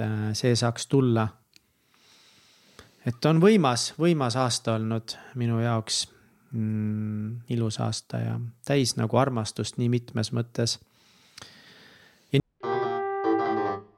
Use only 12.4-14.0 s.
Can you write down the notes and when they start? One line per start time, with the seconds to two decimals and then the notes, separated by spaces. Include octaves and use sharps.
12.63 A#2 G4
12.72 B2
12.82 A#2
13.24 A2
13.39 A#2
13.45 A2
13.57 G#2
13.66 G2